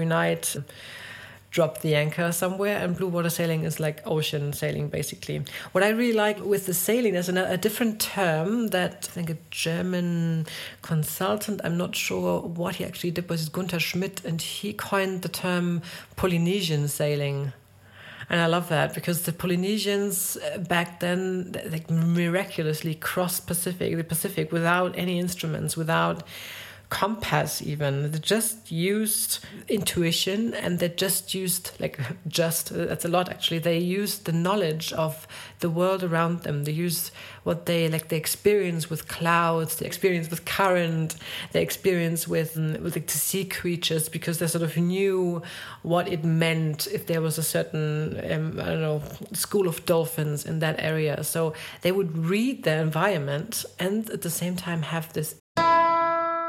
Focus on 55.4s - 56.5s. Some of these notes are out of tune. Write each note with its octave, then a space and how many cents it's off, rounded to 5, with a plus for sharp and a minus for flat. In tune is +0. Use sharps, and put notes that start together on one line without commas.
E4 +20